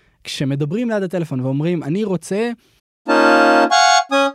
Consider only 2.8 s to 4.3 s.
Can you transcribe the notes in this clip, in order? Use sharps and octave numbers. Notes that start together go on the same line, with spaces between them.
A#3 C#4 D#4 F4 A5
F5 F#5 G#5 C#6
C#4 G#5 D#6